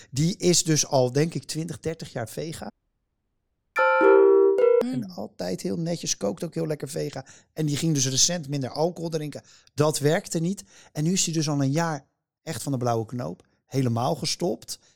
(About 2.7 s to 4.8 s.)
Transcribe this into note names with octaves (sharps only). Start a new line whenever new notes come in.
C5 A5 E6 F6 A6 D7
E4 G4 A#4
A#4 B4